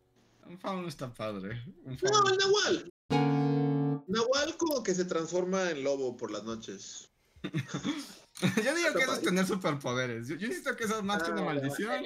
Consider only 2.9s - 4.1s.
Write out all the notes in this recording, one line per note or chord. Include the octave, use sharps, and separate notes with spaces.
D3 A#3 C#4 A#4 F#5 G#5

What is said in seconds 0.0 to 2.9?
Un fauno está padre. Un No, el Nahual.